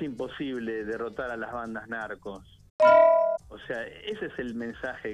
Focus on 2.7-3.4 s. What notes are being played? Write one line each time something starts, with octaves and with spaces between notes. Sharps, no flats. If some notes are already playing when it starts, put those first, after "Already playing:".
D#5 E5 B5 F6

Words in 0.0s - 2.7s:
imposible derrotar a las bandas narcos.